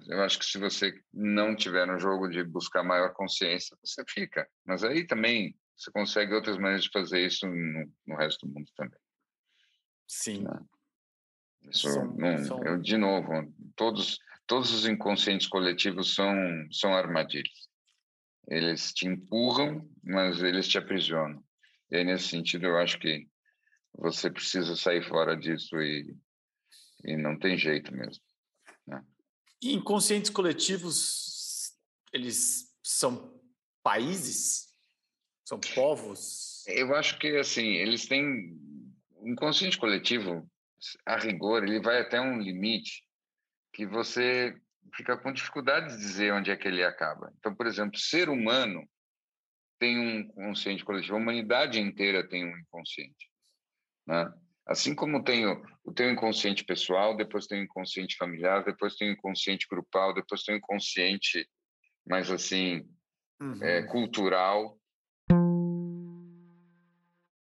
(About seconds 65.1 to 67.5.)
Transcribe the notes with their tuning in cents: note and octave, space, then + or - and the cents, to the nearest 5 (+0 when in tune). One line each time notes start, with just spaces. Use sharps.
F3 -15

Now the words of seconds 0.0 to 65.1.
eu acho que se você não tiver no jogo de buscar maior consciência, você fica. Mas aí também você consegue outras maneiras de fazer isso no, no resto do mundo também. Sim. Né? Isso, são, não, são... Eu, de novo, todos, todos os inconscientes coletivos são, são armadilhas. Eles te empurram, mas eles te aprisionam. E aí, nesse sentido, eu acho que você precisa sair fora disso e, e não tem jeito mesmo. Né? E inconscientes coletivos, eles são países? São povos? Eu acho que, assim, eles têm... Inconsciente coletivo, a rigor, ele vai até um limite que você fica com dificuldade de dizer onde é que ele acaba. Então, por exemplo, ser humano tem um consciente coletivo, a humanidade inteira tem um inconsciente. Né? Assim como tem o, o teu inconsciente pessoal, depois tem o inconsciente familiar, depois tem o inconsciente grupal, depois tem o inconsciente mais assim, uhum. é, cultural,